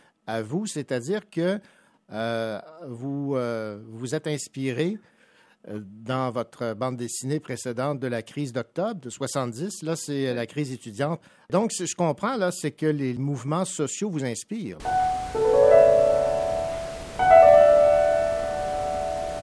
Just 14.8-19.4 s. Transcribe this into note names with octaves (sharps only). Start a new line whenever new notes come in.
F#5
A4
B4
C#5
D5
E5
F#5
E5
D5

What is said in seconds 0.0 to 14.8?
à, vous, c'est-à-dire que euh, vous vous êtes inspiré dans votre bande dessinée précédente de la crise d'octobre de 70. Là, c'est la crise étudiante. Donc, je comprends, là, c'est que les mouvements sociaux vous inspirent.